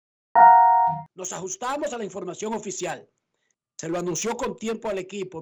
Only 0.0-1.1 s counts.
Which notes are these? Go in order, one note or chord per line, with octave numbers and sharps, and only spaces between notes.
F5 F#5 A#5